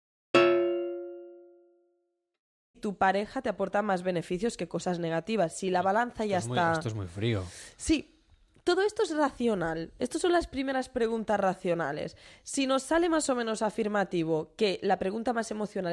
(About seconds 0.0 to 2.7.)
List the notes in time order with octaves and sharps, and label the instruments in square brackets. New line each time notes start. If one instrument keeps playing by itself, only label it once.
[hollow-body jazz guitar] F4 C#5 E5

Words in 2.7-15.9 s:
tu pareja te aporta más beneficios que cosas negativas. Si la balanza ya Esto es muy- está. esto es muy frío. Sí, todo esto es racional. Estas son las primeras preguntas racionales. Si nos sale más o menos afirmativo que la pregunta más emocional